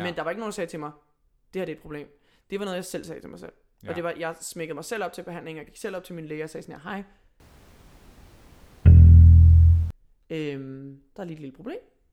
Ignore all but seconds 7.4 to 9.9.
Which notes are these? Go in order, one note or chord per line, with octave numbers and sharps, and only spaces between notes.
E1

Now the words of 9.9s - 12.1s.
øhm, der er lige et lille problem.